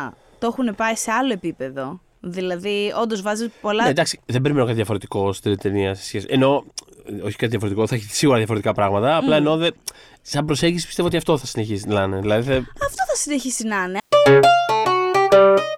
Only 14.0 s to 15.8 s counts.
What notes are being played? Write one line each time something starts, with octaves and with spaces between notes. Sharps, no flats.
D5
C#3
F5
A3
F#4
G4
G3
D#5